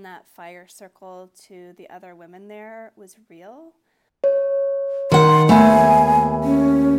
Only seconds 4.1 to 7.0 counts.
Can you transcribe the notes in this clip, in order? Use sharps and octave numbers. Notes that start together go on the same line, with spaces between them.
C#5
D#3 F#5 C6
D#2 A3 B3 E5 G#5 B5
C#4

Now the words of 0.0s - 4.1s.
that fire circle to the other women there was real,